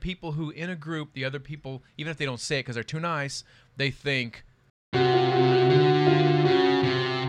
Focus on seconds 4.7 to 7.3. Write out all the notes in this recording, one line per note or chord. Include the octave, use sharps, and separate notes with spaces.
C3 F#4
F4
F#4
F#4
D3 F#4
F4
C#3 F#4
C3